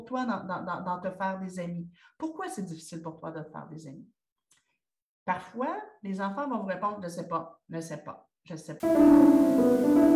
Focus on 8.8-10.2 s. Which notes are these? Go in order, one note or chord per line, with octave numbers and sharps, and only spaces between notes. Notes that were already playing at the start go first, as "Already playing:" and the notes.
E4
D4
C#4
C4
B3
D4
E4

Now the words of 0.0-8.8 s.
toi dans, te faire des amis? Pourquoi c'est difficile pour toi de te faire des amis? Parfois, les enfants vont vous répondre, je ne sais pas, ne sais pas, je ne sais